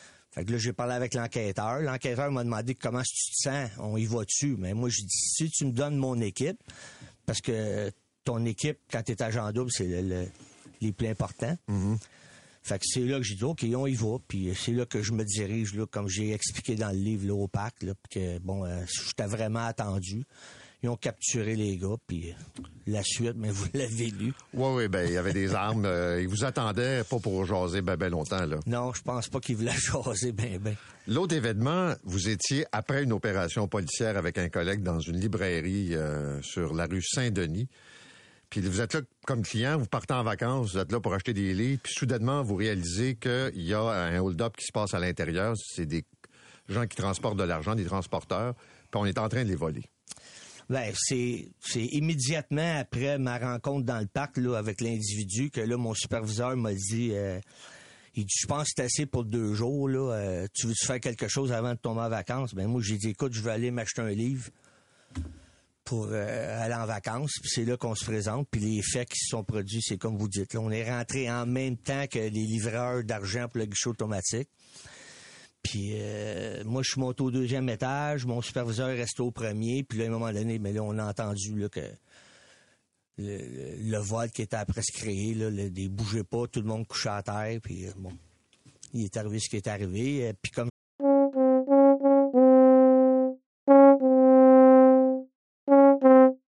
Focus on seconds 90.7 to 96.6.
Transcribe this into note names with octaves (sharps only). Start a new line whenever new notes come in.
C#4
C4
C#4
C#4
C4
C#4
C4
C#4
C4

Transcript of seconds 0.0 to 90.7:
Fait que là, j'ai parlé avec l'enquêteur. L'enquêteur m'a demandé comment tu te sens. On y va dessus. Mais moi, je dis, si tu me donnes mon équipe, parce que ton équipe, quand tu es agent double, c'est le, les plus importants. Fait que c'est là que j'ai dit, OK, on y va. Puis c'est là que je me dirige, là, comme j'ai expliqué dans le livre, là, au parc, là, que, bon, euh, j'étais vraiment attendu. Ils ont capturé les gars, puis euh, la suite, mais vous l'avez lu. Oui, oui, ben il y avait des armes. euh, ils vous attendaient pas pour jaser ben, ben longtemps, là. Non, je pense pas qu'ils voulaient jaser ben ben. L'autre événement, vous étiez après une opération policière avec un collègue dans une librairie euh, sur la rue Saint-Denis. Puis vous êtes là comme client, vous partez en vacances, vous êtes là pour acheter des livres, puis soudainement, vous réalisez qu'il y a un hold-up qui se passe à l'intérieur. C'est des gens qui transportent de l'argent, des transporteurs, puis on est en train de les voler. Ben, c'est, immédiatement après ma rencontre dans le parc là, avec l'individu que là, mon superviseur m'a dit euh, je pense que c'est assez pour deux jours. Là. Euh, tu veux-tu faire quelque chose avant de tomber en vacances? Ben moi, j'ai dit, écoute, je vais aller m'acheter un livre pour euh, aller en vacances. Puis c'est là qu'on se présente. Puis les faits qui se sont produits, c'est comme vous dites. On est rentré en même temps que les livreurs d'argent pour le guichet automatique. Puis euh, moi, je suis monté au deuxième étage. Mon superviseur est resté au premier. Puis là, à un moment donné, mais là, on a entendu là, que le, vol qui était après se créer, là, le, des bougeait pas, tout le monde couchait à terre. Puis euh, bon, il est arrivé ce qui est arrivé. Euh, Puis comme